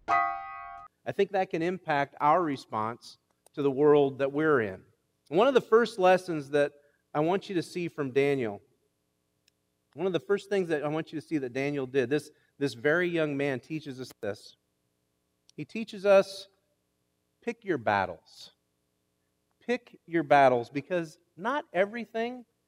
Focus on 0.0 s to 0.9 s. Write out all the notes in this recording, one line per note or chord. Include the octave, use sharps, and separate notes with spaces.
F5 G5 C#6 D#6 B6